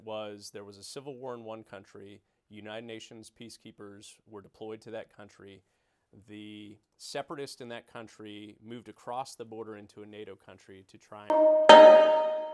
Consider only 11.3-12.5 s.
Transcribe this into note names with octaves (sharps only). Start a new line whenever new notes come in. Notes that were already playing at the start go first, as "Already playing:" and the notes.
Already playing: D#4
D#4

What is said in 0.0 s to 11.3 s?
was there was a civil war in one country, United Nations peacekeepers were deployed to that country. The separatists in that country moved across the border into a NATO country to try